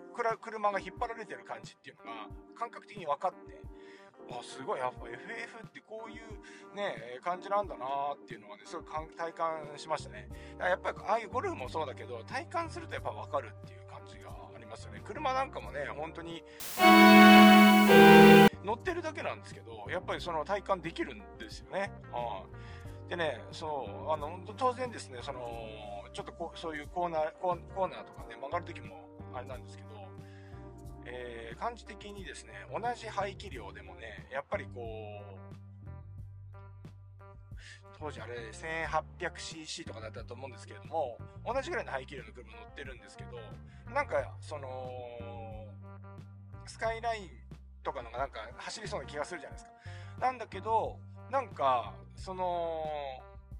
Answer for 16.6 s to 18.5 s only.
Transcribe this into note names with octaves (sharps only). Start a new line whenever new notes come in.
G#3 E4 F#4 F#5
E3 G#3 G4 A#4 B4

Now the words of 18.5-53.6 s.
乗ってるだけなんですけど、やっぱりその体感できるんですよね。はい、でね、そう、あの、当然ですね、その、ちょっとこう、そういうコーナー、コーナーとかね、曲がる時もあれなんですけど、えー、感じ的にですね、同じ排気量でもね、やっぱりこう、当時あれ 1800cc とかだったと思うんですけれども、同じぐらいの排気量の車乗ってるんですけど、なんか、その、スカイラインとかのがなんか走りそうな気がするじゃないですか。なんだけど、なんか、その、